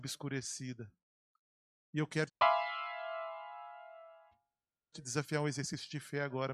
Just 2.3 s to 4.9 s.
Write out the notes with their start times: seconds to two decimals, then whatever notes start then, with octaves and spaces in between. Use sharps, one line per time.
2.41 E5 F5 G#5 B5 C6 D6